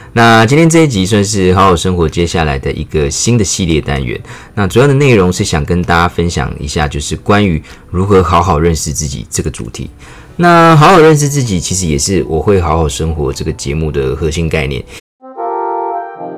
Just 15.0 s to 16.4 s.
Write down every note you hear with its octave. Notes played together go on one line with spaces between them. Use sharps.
C4
F4 G4 A4 A#4
G5
C3 D#3 F3